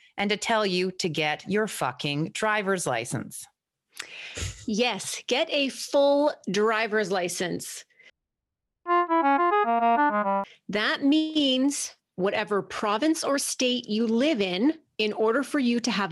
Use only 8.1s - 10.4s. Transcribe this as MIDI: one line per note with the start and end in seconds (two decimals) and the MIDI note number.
8.88 9.01 65
9.09 9.21 64
9.23 9.37 61
9.38 9.50 65
9.51 9.64 68
9.65 9.78 58
9.80 9.93 58
9.97 10.07 62
10.10 10.23 56
10.24 10.40 55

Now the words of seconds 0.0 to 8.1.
and to tell you to get your fucking driver's license. Yes, get a full driver's license.